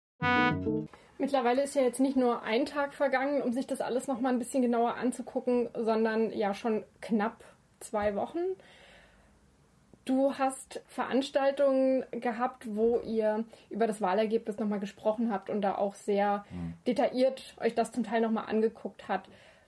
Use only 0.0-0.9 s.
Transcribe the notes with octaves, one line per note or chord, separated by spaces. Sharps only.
F#2 B3
D#3 A3 D#4
F#2
D#3 A3 D#4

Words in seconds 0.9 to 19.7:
Mittlerweile ist ja jetzt nicht nur ein Tag vergangen, um sich das alles nochmal ein bisschen genauer anzugucken, sondern ja schon knapp zwei Wochen. Du hast Veranstaltungen gehabt, wo ihr über das Wahlergebnis nochmal gesprochen habt und da auch sehr mhm. detailliert euch das zum Teil nochmal angeguckt habt.